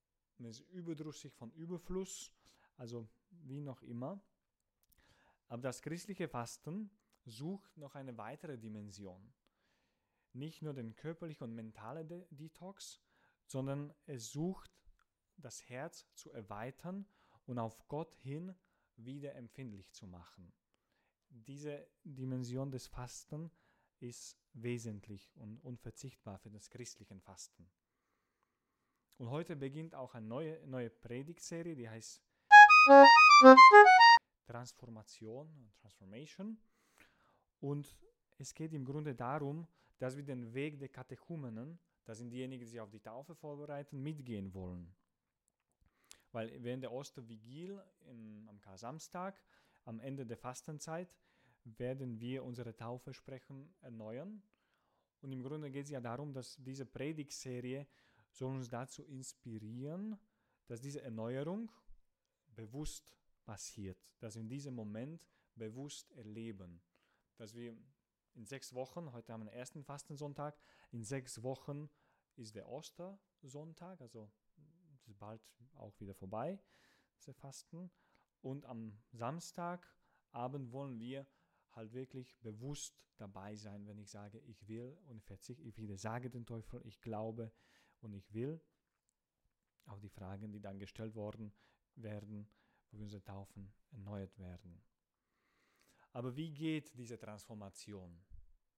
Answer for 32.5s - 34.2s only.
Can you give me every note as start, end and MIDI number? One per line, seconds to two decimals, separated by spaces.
32.52 32.63 80
32.69 32.86 87
32.89 33.02 61
33.03 33.16 82
33.16 33.28 87
33.29 33.40 86
33.43 33.52 60
33.57 33.68 84
33.73 33.81 68
33.85 33.97 78
33.99 34.15 82